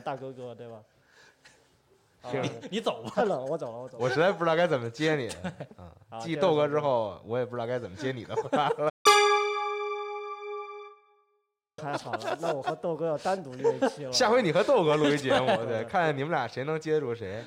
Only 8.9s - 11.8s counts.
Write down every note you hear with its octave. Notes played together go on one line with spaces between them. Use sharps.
G#4 D6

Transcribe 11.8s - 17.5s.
太好了，那我和豆哥要单独约一期了。下回你和豆哥录一节目，对，看看你们俩谁能接住谁。